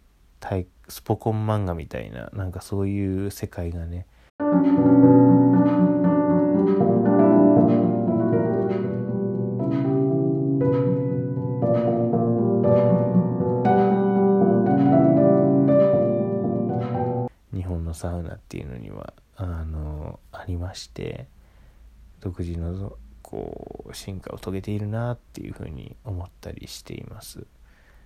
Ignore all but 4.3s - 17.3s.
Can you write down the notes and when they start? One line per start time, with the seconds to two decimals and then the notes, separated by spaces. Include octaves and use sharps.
4.40 D4
4.52 F#3 C#4
4.69 D4
4.77 B2
4.86 C#4
5.03 B2
5.28 F#3
5.53 F#3 D4
5.79 F#3
6.04 F#3 D4
6.30 F#3
6.54 G3
6.80 A#2
7.05 G3 D4
7.19 E4
7.31 G3 D4
7.56 A#2
7.82 F#3
8.07 A#2 E4
8.19 F#4
8.32 A#2 A#4
8.45 G4
8.58 G3 F#4
8.83 B2
9.08 G3
9.34 B2
9.59 C#3 E4
9.84 C#3 G4
10.10 E3
10.35 C#3
10.60 B2 B4
10.86 F#3
11.11 B2
11.36 B2
11.62 A#2 D5
11.87 A#2
12.13 A#2
12.38 G3
12.64 B2 D5
12.89 F#3
13.14 F#3
13.40 B2
13.65 G3 F#5
13.90 G3
14.15 G3
14.41 A#2
14.66 C#3 F#5
14.85 F#5
14.92 E3 E5
15.17 G3 D5
15.42 C#3
15.68 G3 D5
15.93 A#2
16.18 G3
16.44 A#2
16.69 B2 F#5
16.94 B2 G5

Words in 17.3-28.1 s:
日本のサウナっていうのにはあのありまして独自のこう進化を遂げているなっていうふうに思ったりしています